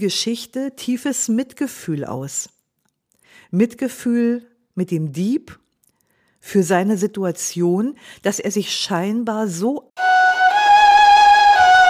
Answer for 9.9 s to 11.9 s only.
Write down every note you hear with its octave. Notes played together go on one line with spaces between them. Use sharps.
F#5
G#5
F#5